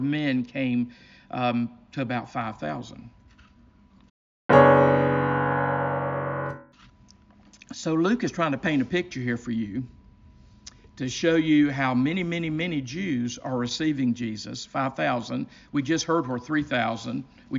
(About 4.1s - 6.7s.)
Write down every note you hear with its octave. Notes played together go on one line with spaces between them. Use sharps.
F#1 B3 D4 G#4 C#5